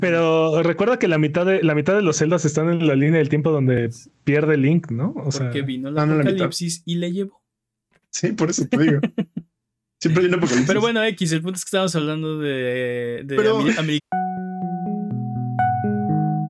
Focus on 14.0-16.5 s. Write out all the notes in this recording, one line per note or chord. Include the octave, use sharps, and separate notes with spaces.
F#3 F#5
F#3
F3
G#3
B2
B2
G#2 F#5
G#3
D#3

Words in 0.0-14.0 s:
Pero recuerda que la mitad de la mitad de los celdas están en la línea del tiempo donde pierde Link, ¿no? O sea, porque vino el apocalipsis y le llevó. Sí, por eso te digo. Siempre hay un apocalipsis. Pero bueno, X, el punto es que estábamos hablando de, de pero,